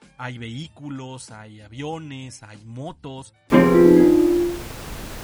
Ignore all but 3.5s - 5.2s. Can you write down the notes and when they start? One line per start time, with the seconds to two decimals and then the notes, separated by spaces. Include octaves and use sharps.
3.52 C3 F3 C4 G#4
3.63 B3 B4
3.74 F4
3.85 D#4
3.96 D4
4.07 F4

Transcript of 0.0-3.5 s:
hay vehículos, hay aviones, hay motos,